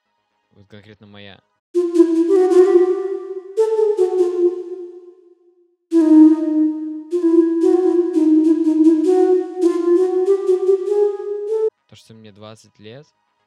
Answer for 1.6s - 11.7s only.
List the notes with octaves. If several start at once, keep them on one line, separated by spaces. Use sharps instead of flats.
F4
E4
E4
G4
F#4
F4
F#4
G4
A4
G#4
F#4
F4
E4
D#4
F4
E4
F#4
F4
E4
D#4
E4
D#4
E4
F#4
E4
F4
F#4
G4
F#4
G4
G#4
A4